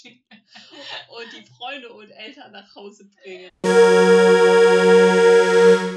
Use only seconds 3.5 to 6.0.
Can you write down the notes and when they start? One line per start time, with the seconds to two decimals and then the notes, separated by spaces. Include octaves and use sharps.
3.64 F#3 A#4 G#6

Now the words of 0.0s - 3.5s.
Und die Freunde und Eltern nach Hause bringen.